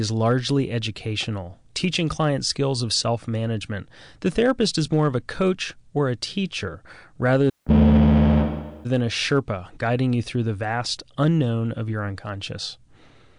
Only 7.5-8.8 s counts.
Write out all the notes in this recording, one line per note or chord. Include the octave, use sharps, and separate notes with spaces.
D#2 A3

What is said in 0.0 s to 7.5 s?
is largely educational, teaching clients skills of self management. The therapist is more of a coach or a teacher rather